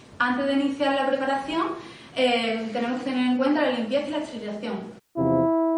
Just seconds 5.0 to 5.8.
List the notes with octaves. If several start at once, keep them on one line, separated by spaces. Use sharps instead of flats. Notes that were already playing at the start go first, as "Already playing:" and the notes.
E2 C3 F3 E4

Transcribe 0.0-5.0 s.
antes de iniciar la preparación, eh, tenemos que tener en cuenta la limpieza y la esterilización.